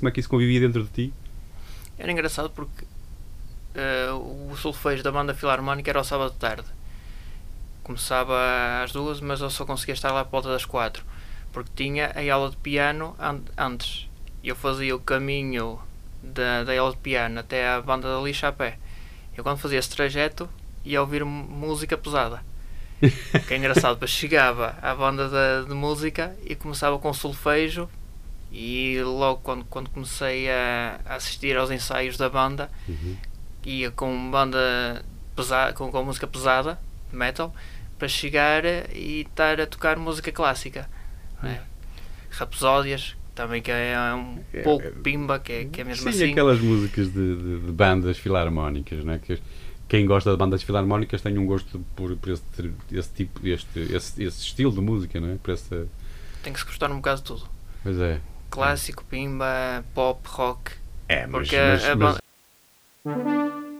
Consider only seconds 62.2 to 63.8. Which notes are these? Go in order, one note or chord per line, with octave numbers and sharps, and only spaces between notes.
D3
B3
D4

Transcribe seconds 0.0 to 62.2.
Como é que isso convivia dentro de ti? Era engraçado porque uh, o solfejo da banda filarmónica era ao sábado de tarde. Começava às duas, mas eu só conseguia estar lá por volta das quatro, porque tinha a aula de piano an antes. Eu fazia o caminho da, da aula de piano até à banda da lixa a pé. Eu quando fazia esse trajeto e a ouvir música pesada. que é engraçado, depois chegava à banda de, de, música e começava com solfejo e logo quando, quando comecei a, a assistir aos ensaios da banda uhum. Ia com banda pesada, com, com música pesada, metal, para chegar e estar a tocar música clássica. Uhum. É? Rapsódias, também que é um é, pouco é, pimba, que é, que é mesmo sim, assim. aquelas músicas de, de, de bandas filarmónicas, não é? Que quem gosta de bandas filarmónicas tem um gosto por, por esse, esse, tipo, este, esse, esse estilo de música, não é? Por esse... Tem que se gostar um bocado de tudo. Pois é. Clássico, pimba, pop, rock. É, mas, Porque mas, a, mas...